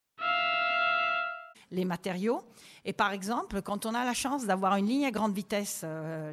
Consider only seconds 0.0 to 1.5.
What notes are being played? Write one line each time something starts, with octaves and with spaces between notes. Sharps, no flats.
E5 F5